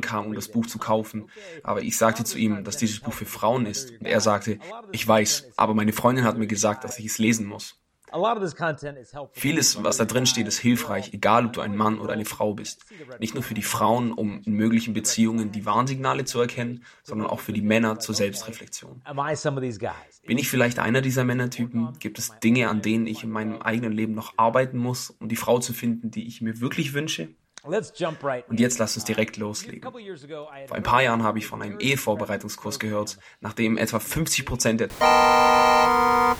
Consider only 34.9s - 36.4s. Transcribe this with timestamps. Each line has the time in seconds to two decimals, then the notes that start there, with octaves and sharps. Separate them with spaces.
35.01 B3 A#4 D#5 G5 A5 C6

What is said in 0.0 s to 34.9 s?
kam, um das Buch zu kaufen. Aber ich sagte zu ihm, dass dieses Buch für Frauen ist. Und er sagte, ich weiß, aber meine Freundin hat mir gesagt, dass ich es lesen muss. Vieles, was da drin steht, ist hilfreich, egal ob du ein Mann oder eine Frau bist. Nicht nur für die Frauen, um in möglichen Beziehungen die Warnsignale zu erkennen, sondern auch für die Männer zur Selbstreflexion. Bin ich vielleicht einer dieser Männertypen? Gibt es Dinge, an denen ich in meinem eigenen Leben noch arbeiten muss, um die Frau zu finden, die ich mir wirklich wünsche? Und jetzt lasst uns direkt loslegen. Vor ein paar Jahren habe ich von einem Ehevorbereitungskurs gehört, nachdem etwa 50 Prozent der